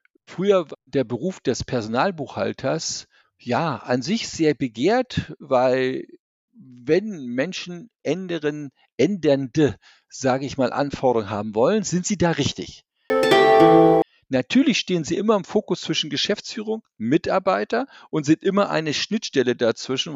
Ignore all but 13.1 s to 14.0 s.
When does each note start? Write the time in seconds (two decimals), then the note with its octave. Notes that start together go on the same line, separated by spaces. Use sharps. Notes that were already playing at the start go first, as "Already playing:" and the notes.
Already playing: C4 A4
13.23 A5
13.31 A3 G4 G5
13.60 E3